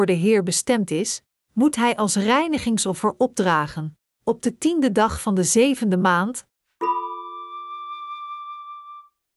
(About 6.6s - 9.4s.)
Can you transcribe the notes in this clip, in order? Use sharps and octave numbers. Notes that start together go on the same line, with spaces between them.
F4 A4 B5 D6